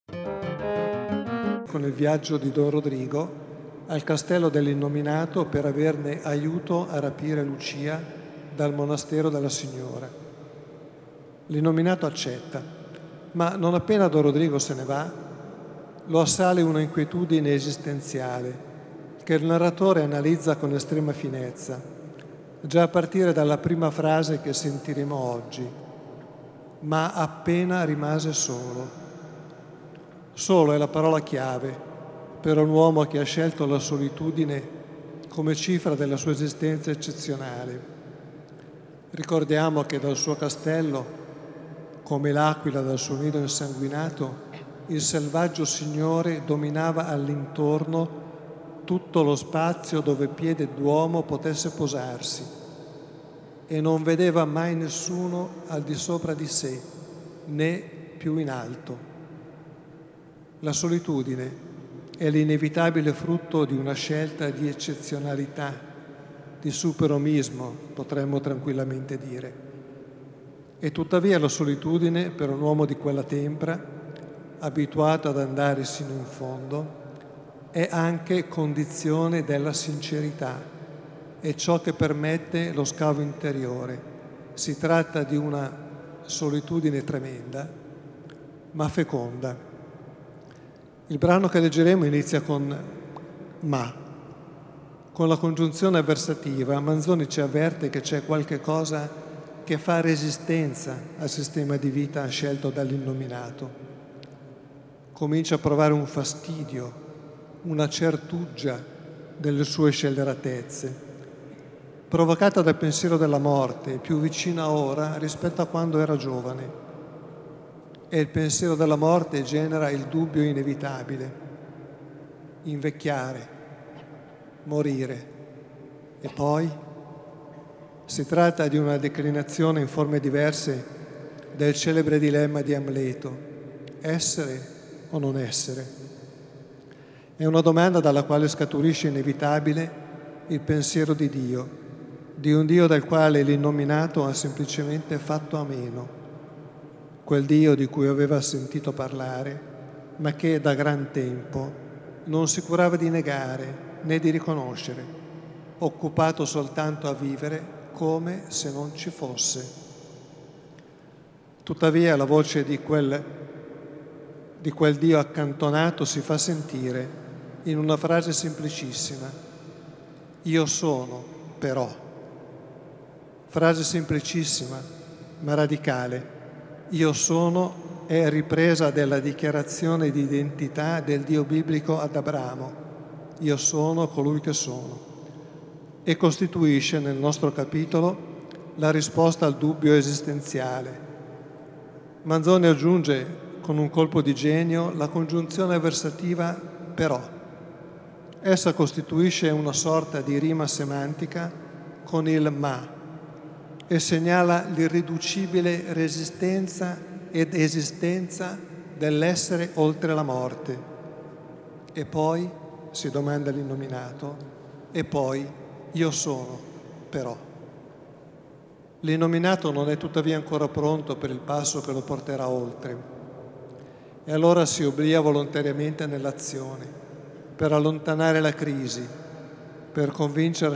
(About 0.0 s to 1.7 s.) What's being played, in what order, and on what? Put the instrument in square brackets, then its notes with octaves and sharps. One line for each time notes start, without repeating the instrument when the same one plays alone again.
[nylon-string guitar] D3
F3
[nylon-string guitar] D2 [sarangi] G3
[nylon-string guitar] D3 F3
[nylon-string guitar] D2 [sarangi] G#3
[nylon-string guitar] D3 F3
B2
G#3 C#4
[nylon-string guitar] B2 [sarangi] A#3
[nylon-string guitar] G#3 C#4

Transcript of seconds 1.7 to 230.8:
con il viaggio di Don Rodrigo al castello dell'innominato per averne aiuto a rapire Lucia dal monastero della Signora. L'innominato accetta, ma non appena Don Rodrigo se ne va, lo assale una inquietudine esistenziale che il narratore analizza con estrema finezza, già a partire dalla prima frase che sentiremo oggi, ma appena rimase solo. Solo è la parola chiave per un uomo che ha scelto la solitudine come cifra della sua esistenza eccezionale. Ricordiamo che dal suo castello, come l'aquila dal suo nido insanguinato, il selvaggio signore dominava all'intorno tutto lo spazio dove piede d'uomo potesse posarsi e non vedeva mai nessuno al di sopra di sé, né più in alto. La solitudine è l'inevitabile frutto di una scelta di eccezionalità, di superomismo, potremmo tranquillamente dire. E tuttavia la solitudine per un uomo di quella tempra, abituato ad andare sino in fondo, è anche condizione della sincerità, è ciò che permette lo scavo interiore. Si tratta di una solitudine tremenda, ma feconda. Il brano che leggeremo inizia con ma. Con la congiunzione avversativa Manzoni ci avverte che c'è qualche cosa che fa resistenza al sistema di vita scelto dall'innominato. Comincia a provare un fastidio, una certuggia delle sue scelleratezze, provocata dal pensiero della morte, più vicina ora rispetto a quando era giovane e il pensiero della morte genera il dubbio inevitabile, invecchiare, morire. E poi si tratta di una declinazione in forme diverse del celebre dilemma di Amleto, essere o non essere. È una domanda dalla quale scaturisce inevitabile il pensiero di Dio, di un Dio dal quale l'innominato ha semplicemente fatto a meno quel Dio di cui aveva sentito parlare, ma che da gran tempo non si curava di negare né di riconoscere, occupato soltanto a vivere come se non ci fosse. Tuttavia la voce di quel, di quel Dio accantonato si fa sentire in una frase semplicissima. Io sono, però. Frase semplicissima, ma radicale io sono è ripresa della dichiarazione di identità del Dio biblico ad Abramo. Io sono colui che sono. E costituisce nel nostro capitolo la risposta al dubbio esistenziale. Manzoni aggiunge con un colpo di genio la congiunzione avversativa però. Essa costituisce una sorta di rima semantica con il ma e segnala l'irriducibile resistenza ed esistenza dell'essere oltre la morte. E poi, si domanda l'innominato, e poi io sono, però. L'innominato non è tuttavia ancora pronto per il passo che lo porterà oltre. E allora si obblia volontariamente nell'azione per allontanare la crisi, per convincere